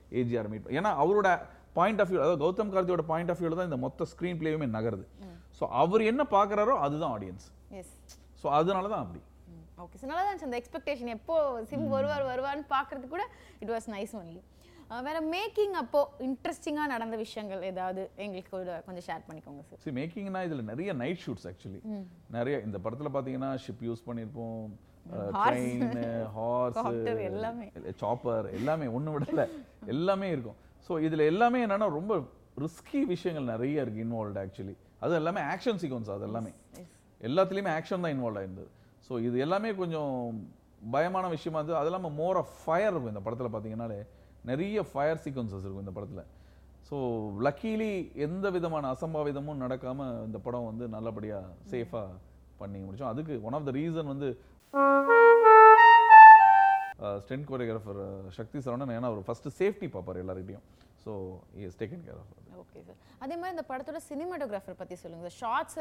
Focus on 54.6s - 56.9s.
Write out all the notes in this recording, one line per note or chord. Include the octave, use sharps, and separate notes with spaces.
C#4
A#4
A4
A#5
A5
G5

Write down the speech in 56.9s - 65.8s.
ஸ்டென்ட் கோரியோகிராஃபர் சக்தி சரவணன் ஏன்னா அவர் ஃபர்ஸ்ட் சேஃப்டி பார்ப்பார் எல்லார்கிட்டையும். So is taken care of okay sir அதே மாதிரி இந்த படத்தோட சினிமாட்டோகிராஃபர் பத்தி சொல்லுங்க சார் ஷார்ட்ஸ்